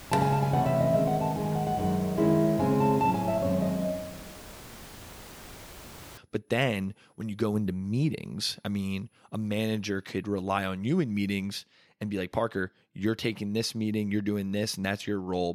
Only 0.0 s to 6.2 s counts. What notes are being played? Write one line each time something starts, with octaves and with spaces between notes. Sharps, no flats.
F#2 C#3 G#3 A5
G#5
A5
G#5
C3 E3 A3 C#4 F#5
E5
D#5
D#3 G#3 C4 E5
F#5
A5
D#3 G#3 D#4 G#5
G#5
F#5
F#5
F#2 D#3 G#3 D#4
D#3 G#3 C#4 E4
C#3 G#3 C4 G#5
A5
A2 F#3 C#4 A5
G#5
E5
F#2 D#3 G#3 C4 D#4 C#5
D#5